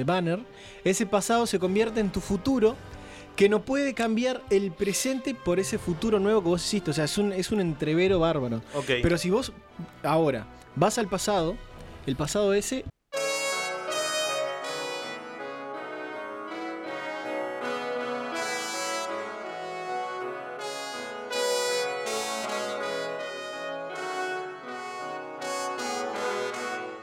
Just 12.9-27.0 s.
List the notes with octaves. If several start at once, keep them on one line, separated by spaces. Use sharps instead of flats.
D#3 A3 C#4 C#5
B2 F#3 A3
C#3 E3 A3 D#5
C#3 F#3 C#4
D#3 F#3 C#4 B4
A2 E3 B3
C#3 G#3 C#4 G#4
B2 F#3 A3 D#4
A2 G#3 C#4
A2 F#3 B3 E4
C#3 F#3 C#4 D#4
B2 G#3 C#4
C#3 E3 G#3 B3
C#3 E3 G#3 B3
A2 E3 B3 E4
A2 F#3 C#4
A2 G#3 C#4
E3 G#3 C#4 F#4
B2 F#3 B3
C#3 E3 G#3 B3
C#3 G#3 C#4 G#4
A2 G#3 B3
B2 G#3 C#4 B4
C#3 F#3 B3
A2 F#3 A3 C#4
B2 G#3 C#4
E3 G#3 C#4 B4
B2 G#3 C#4 D#5
E3 G#3 C#4
D#3 F#3 A3 C#4 F#4
C#3 F#3 A3
B2 G#3 B3 F#4
D#3 G#3 C#4
B2 F#3 C#4 F#4
A2 F#3 B3 G#4
B2 G#3 B3
A2 E3 B3 F#4